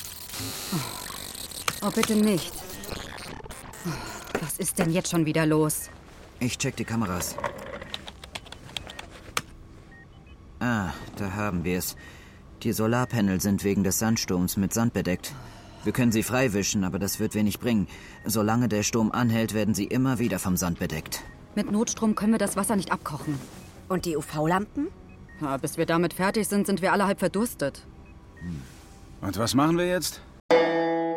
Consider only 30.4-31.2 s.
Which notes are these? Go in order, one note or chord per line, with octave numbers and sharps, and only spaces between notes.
E3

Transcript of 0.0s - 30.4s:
Oh, oh bitte nicht. Oh, was ist denn jetzt schon wieder los? Ich check die Kameras. Ah, da haben wir es. Die Solarpanel sind wegen des Sandsturms mit Sand bedeckt. Wir können sie freiwischen, aber das wird wenig bringen. Solange der Sturm anhält, werden sie immer wieder vom Sand bedeckt. Mit Notstrom können wir das Wasser nicht abkochen. Und die UV-Lampen? Ja, bis wir damit fertig sind, sind wir alle halb verdurstet. Und was machen wir jetzt?